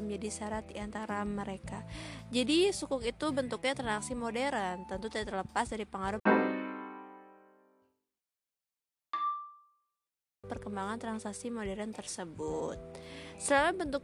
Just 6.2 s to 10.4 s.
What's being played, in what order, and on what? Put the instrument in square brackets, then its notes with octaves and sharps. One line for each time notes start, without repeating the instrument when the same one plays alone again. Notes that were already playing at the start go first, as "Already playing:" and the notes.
[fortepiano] G3 C4 D#4 F#4 A4 B4
[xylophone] D6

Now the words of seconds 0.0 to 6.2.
menjadi syarat di antara mereka. Jadi, sukuk itu bentuknya transaksi modern, tentu tidak terlepas dari pengaruh